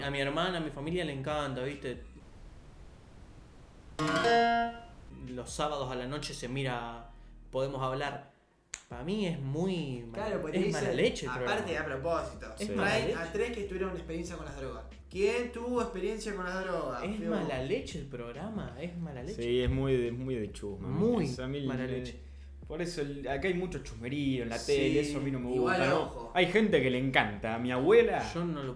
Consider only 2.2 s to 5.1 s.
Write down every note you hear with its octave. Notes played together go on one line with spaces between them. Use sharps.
D#3
F#2
A#2
A#3